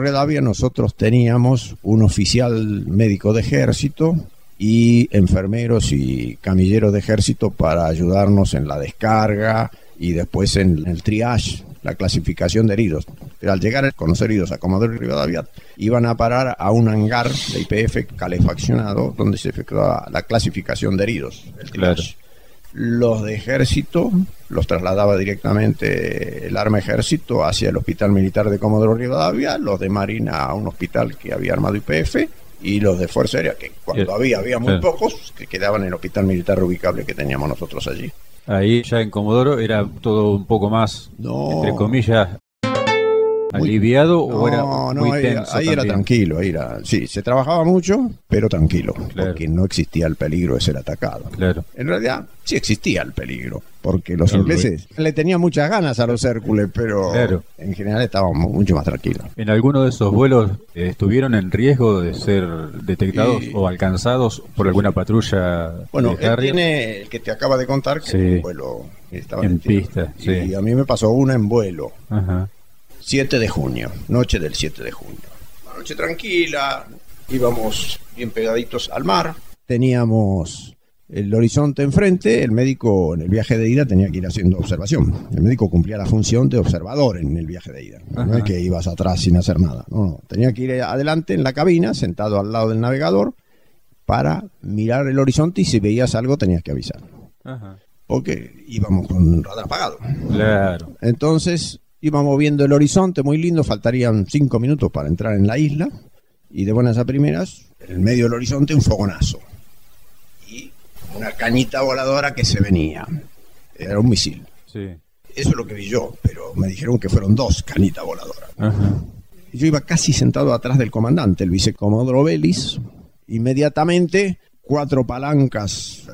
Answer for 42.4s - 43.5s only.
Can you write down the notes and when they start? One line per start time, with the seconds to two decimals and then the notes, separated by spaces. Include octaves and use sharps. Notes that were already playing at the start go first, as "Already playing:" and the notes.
42.63 C4
42.75 C#5
42.87 A4